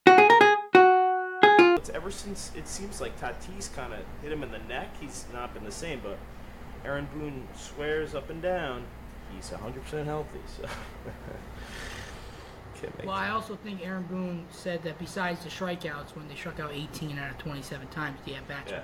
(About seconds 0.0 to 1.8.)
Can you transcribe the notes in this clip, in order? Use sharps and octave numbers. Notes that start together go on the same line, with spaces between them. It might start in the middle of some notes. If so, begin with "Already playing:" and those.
F#4
G#4
A#4
G#4
F#4
G#4
F4